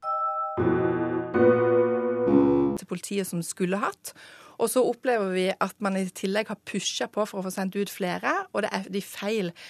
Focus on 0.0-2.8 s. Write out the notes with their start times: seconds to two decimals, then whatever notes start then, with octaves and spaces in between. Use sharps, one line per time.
0.02 D#5 G5 E6
0.57 F2 B2 E4 F#4
1.34 A#2 B3 F#4 B4
2.26 C#2